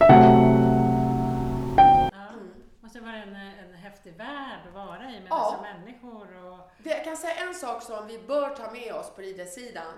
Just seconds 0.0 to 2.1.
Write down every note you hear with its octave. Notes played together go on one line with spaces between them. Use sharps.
E5
C3 F#3 A3 F#5
G5